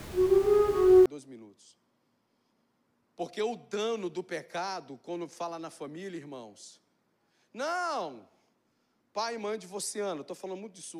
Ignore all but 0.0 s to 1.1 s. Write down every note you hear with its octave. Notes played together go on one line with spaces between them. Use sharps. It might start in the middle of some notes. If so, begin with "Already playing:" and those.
F#4
G4
G#4
F#4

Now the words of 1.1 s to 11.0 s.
dois minutos. Porque o dano do pecado, quando fala na família, irmãos, não, pai e mãe divorciando, estou falando muito disso